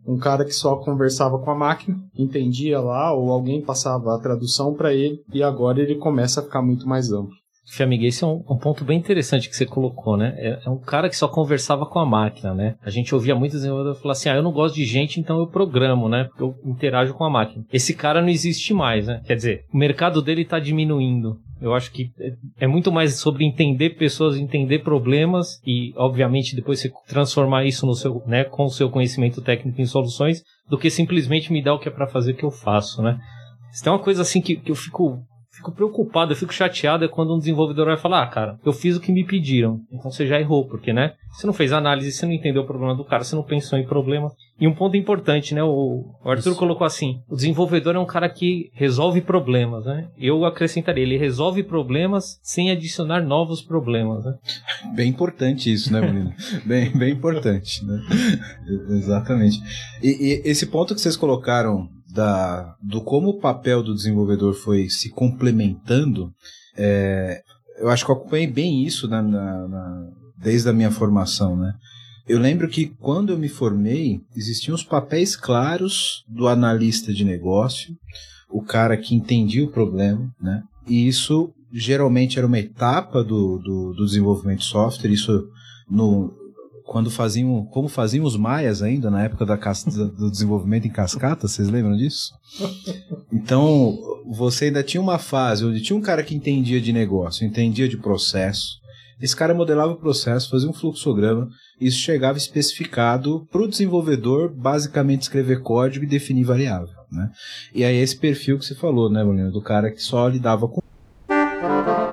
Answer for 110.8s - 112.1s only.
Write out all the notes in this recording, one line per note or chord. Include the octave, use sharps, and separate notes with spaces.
D4 G4
F3
D3 G3
F3 A3
A3